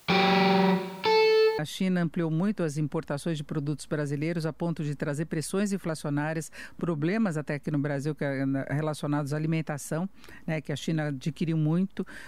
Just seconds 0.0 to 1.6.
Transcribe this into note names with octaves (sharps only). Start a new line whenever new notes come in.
F#3 G4
A4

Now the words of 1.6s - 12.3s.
A China ampliou muito as importações de produtos brasileiros a ponto de trazer pressões inflacionárias, problemas até aqui no Brasil é, relacionados à alimentação, né? Que a China adquiriu muito,